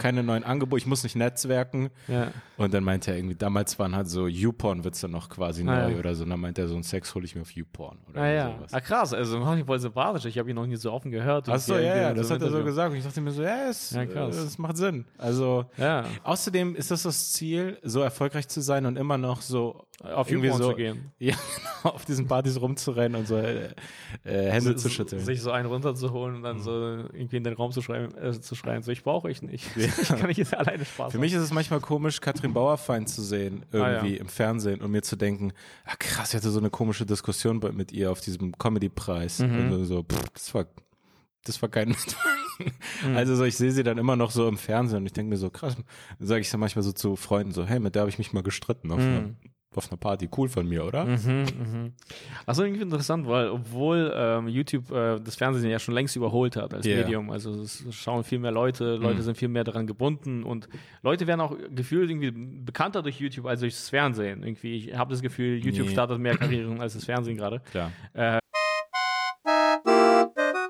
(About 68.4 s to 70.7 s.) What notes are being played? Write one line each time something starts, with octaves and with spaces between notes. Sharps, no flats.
D#5 C6 D#6
F#5 C6
D#4 E5 G#5
A#3 E4 F4 G4 E6
D4 C5 D#5
F#4 D#6